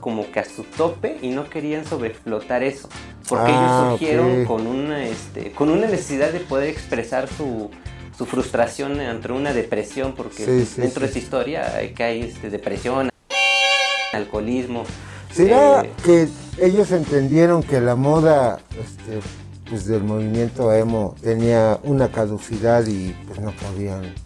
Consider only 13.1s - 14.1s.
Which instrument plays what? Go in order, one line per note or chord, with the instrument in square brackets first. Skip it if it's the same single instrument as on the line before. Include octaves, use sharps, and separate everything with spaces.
[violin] C#5 G5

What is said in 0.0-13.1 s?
como que a su tope y no querían sobreexplotar eso, porque ellos ah, surgieron con, una, este, con una necesidad de poder expresar su su frustración ante una depresión, porque dentro de esa historia hay que hay este, depresión,